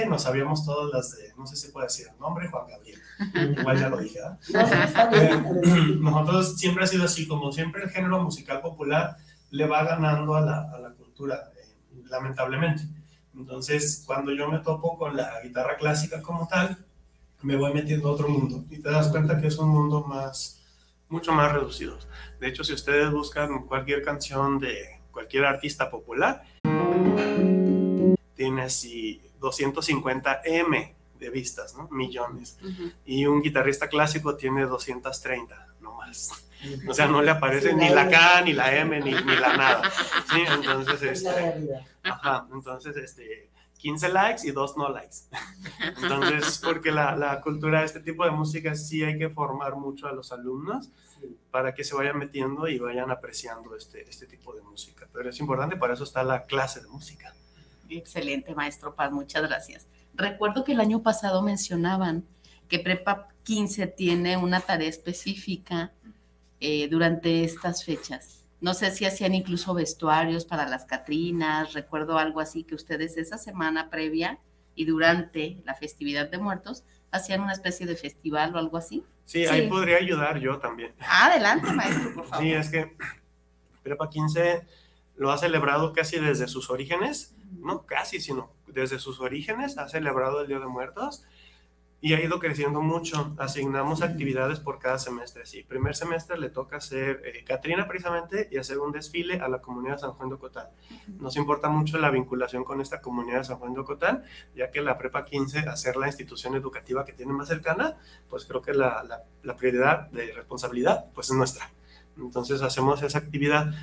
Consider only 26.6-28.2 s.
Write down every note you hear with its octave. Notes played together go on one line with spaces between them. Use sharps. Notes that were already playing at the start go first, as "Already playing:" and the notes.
D#3
F3
F#3
G#3 C#4
F#3
C#4
F#3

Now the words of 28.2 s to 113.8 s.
tiene así 250 M de vistas, ¿no? Millones. Y un guitarrista clásico tiene 230, no más. O sea, no le aparece Sí, ni la. K, ni la M, ni, ni la nada. Sí, entonces, este, ajá, entonces, este, 15 likes y 2 no likes. Entonces, porque la, la cultura de este tipo de música sí hay que formar mucho a los alumnos para que se vayan metiendo y vayan apreciando este, este tipo de música. Pero es importante, para eso está la clase de música. Excelente, maestro Paz, muchas gracias. Recuerdo que el año pasado mencionaban que Prepa 15 tiene una tarea específica eh, durante estas fechas. No sé si hacían incluso vestuarios para las Catrinas, recuerdo algo así que ustedes esa semana previa y durante la festividad de muertos hacían una especie de festival o algo así. Sí, ahí podría ayudar yo también. Adelante, maestro, por favor. Sí, es que Prepa 15 lo ha celebrado casi desde sus orígenes, no casi, sino desde sus orígenes ha celebrado el Día de Muertos y ha ido creciendo mucho. Asignamos actividades por cada semestre. Sí, primer semestre le toca hacer eh, Catrina precisamente y hacer un desfile a la comunidad de San Juan de Ocotán. Nos importa mucho la vinculación con esta comunidad de San Juan de Ocotán, ya que la Prepa 15, hacer la institución educativa que tiene más cercana, pues creo que la, la, la prioridad de responsabilidad pues es nuestra. Entonces hacemos esa actividad.